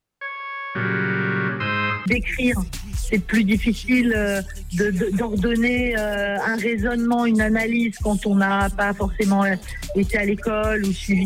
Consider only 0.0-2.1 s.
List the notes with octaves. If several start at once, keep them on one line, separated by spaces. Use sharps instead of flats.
C#5
A#2 C#3 F#3 G3
G#2 C5 C6 D#6 E6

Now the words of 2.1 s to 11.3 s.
d'écrire. C'est plus difficile euh, d'ordonner euh, un raisonnement, une analyse quand on n'a pas forcément été à l'école ou suivi